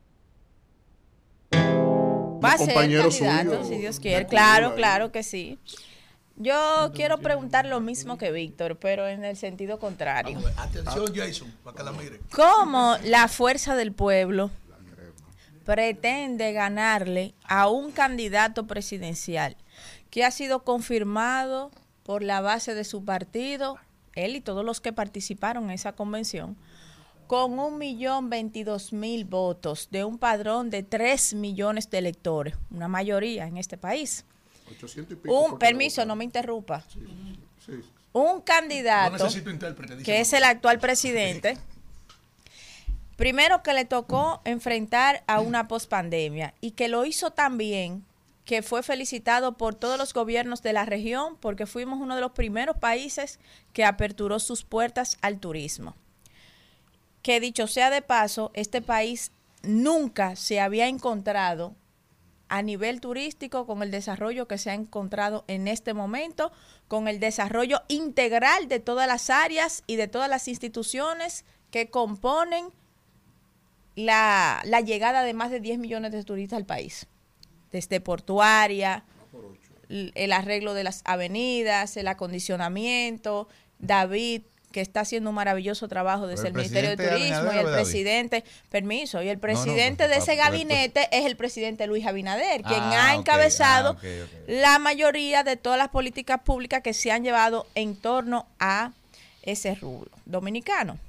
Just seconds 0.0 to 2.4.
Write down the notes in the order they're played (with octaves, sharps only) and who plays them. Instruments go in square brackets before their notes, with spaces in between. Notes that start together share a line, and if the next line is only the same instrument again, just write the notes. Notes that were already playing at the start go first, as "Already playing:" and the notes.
[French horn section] C3 G#3 C4 [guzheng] E3